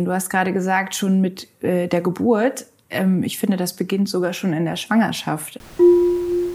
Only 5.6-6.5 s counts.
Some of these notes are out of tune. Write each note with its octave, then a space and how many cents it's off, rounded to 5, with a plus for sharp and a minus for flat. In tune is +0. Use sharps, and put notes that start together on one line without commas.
F4 +15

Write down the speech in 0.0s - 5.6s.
Du hast gerade gesagt, schon mit äh, der Geburt ähm, ich finde, das beginnt sogar schon in der Schwangerschaft.